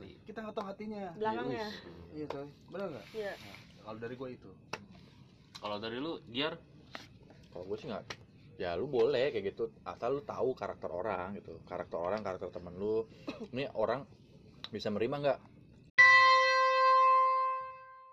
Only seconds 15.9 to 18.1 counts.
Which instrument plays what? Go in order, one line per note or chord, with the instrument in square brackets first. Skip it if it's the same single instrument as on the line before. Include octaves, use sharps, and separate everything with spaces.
[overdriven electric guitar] C5 [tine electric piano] B6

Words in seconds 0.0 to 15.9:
hati. kita nggak tahu hatinya. Belakangnya. Iya coy. Benar nggak? Iya. Nah, kalau dari gua itu kalau dari lu Giar? Kalau gue sih nggak ya lu boleh kayak gitu. Asal lu tahu karakter orang gitu. Karakter orang karakter temen lu. Ini orang bisa menerima nggak?